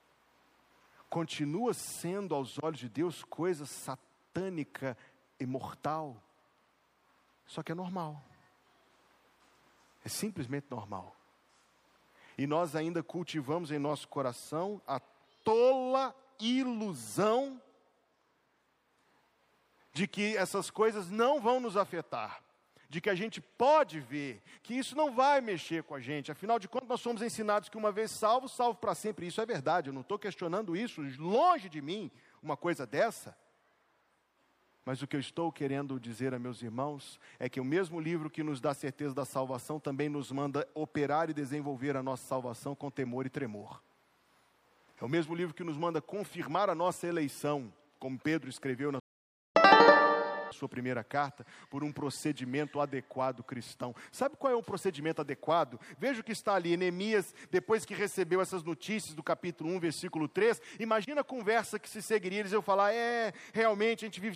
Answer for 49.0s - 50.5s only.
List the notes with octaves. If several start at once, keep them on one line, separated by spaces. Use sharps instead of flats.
E5
G4
A4
A#4
D5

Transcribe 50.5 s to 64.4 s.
sua primeira carta, por um procedimento adequado cristão. Sabe qual é o procedimento adequado? Veja o que está ali, Neemias, depois que recebeu essas notícias do capítulo 1, versículo 3, imagina a conversa que se seguiria, eles iam falar, é, realmente a gente vive